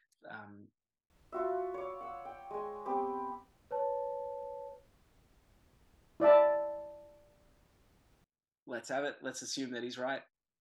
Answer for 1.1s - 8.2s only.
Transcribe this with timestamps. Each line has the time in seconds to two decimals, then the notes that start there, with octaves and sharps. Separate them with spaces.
1.32 F4 F#4 E5
1.74 C#5 F5 D6
2.01 F#5 E6
2.25 G5
2.51 G#3 G#5
2.85 B3 C4 G4 G5
3.71 B4 C#5 A5
6.20 E4 D5 E5 A5